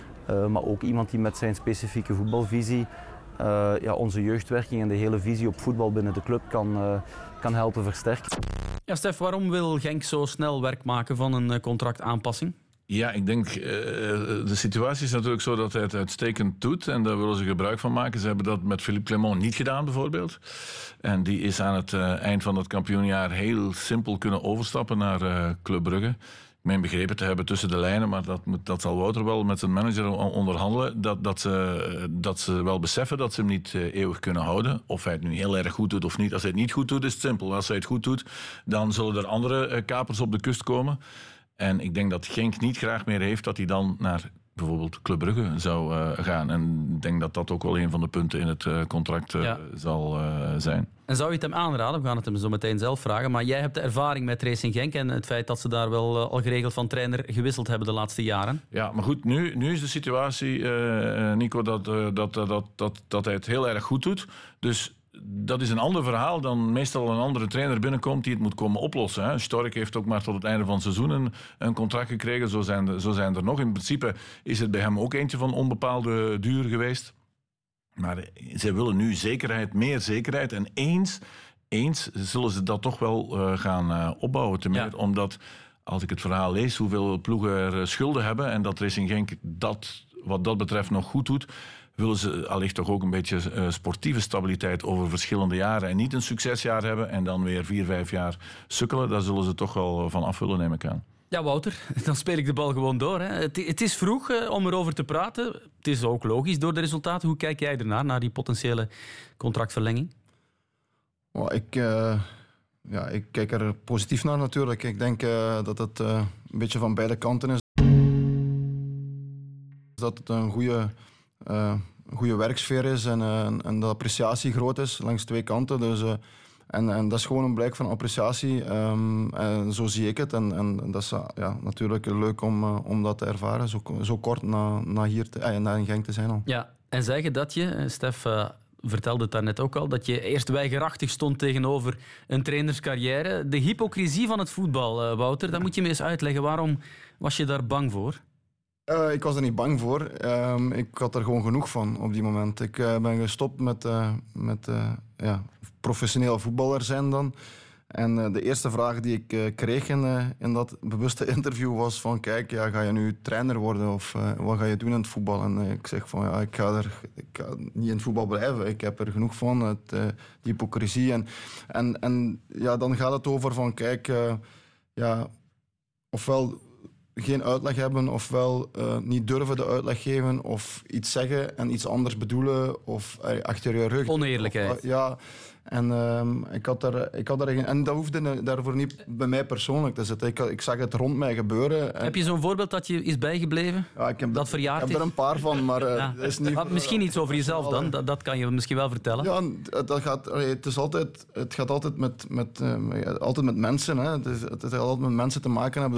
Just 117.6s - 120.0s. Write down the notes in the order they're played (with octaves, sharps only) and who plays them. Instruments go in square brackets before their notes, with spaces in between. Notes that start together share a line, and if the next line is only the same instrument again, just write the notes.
[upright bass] C#3 A#3